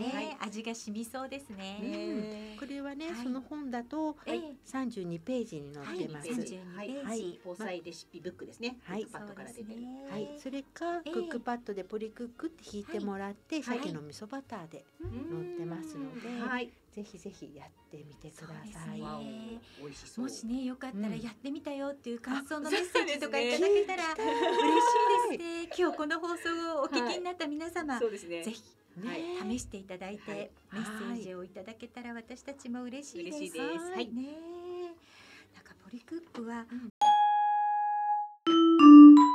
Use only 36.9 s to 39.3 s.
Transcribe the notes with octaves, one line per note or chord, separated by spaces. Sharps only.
G#5
E4
D4
B5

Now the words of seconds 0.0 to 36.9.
い。いですね。味が染みそうですね。ねこれはね、はい。その本だとええ。32ページに載ってます、はいはい。32はい。ページ。防災レシピブックですね。はい。クックパッドから出てる。ねそれかええ。クックパッドでポリクックって引いてもらって、はい。鮭の味噌バターでうん。載ってますので、はいぜひぜひやってみてください。ね。もしねよかったらうんやってみたよっていう感想のメッセージとかいただけたら嬉しいですね。今日この放送をお聞きになった皆様、そうですね。ぜひねはい。試していただいて、はい。メッセージをいただけたら私たちも嬉しいです。嬉しいです。はい。ねリクックはうん。